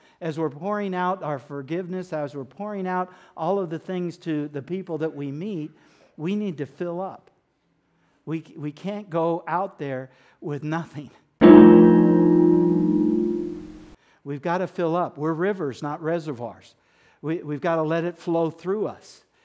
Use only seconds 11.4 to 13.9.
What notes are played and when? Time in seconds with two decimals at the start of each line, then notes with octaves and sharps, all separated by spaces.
11.41 F3 G3 A3 D4 D#4 F4